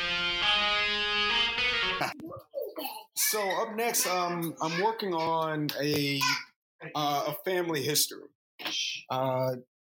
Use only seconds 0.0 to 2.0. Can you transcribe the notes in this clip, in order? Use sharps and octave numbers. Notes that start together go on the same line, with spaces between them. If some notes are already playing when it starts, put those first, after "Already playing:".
Already playing: F3
G#3
A#3
B3
A#3
F#3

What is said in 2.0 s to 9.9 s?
so up next, um, I'm working on a uh, a family history. Uh,